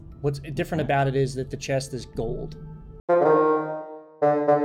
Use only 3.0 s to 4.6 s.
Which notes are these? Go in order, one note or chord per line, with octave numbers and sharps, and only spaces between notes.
F3
D3
D#3
D3
D3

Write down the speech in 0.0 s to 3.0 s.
What's different about it is that the chest is gold,